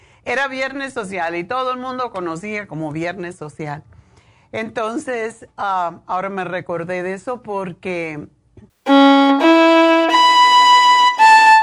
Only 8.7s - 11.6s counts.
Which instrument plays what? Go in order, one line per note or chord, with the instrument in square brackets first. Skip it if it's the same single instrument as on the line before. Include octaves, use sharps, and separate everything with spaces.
[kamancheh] C#4
E4
B5
A5